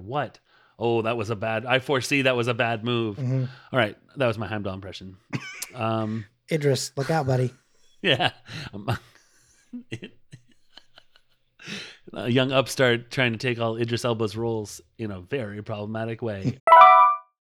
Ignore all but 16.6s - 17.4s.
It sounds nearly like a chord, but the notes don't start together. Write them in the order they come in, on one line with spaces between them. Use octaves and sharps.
E5 B5 F#5 D6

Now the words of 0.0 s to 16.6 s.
What? Oh, that was a bad. I foresee that was a bad move. Mhm. All right, that was my Heimdall impression. Um, Idris, look out, buddy. yeah, a young upstart trying to take all Idris Elba's roles in a very problematic way.